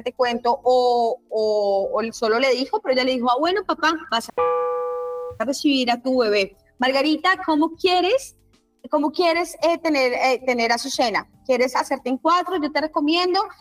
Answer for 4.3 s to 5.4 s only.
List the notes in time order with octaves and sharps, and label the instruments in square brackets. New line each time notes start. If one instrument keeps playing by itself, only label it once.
[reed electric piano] B4 G#5 D6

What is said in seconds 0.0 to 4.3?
te cuento, o, o, solo le dijo, pero ella le dijo, ah, bueno, papá, vas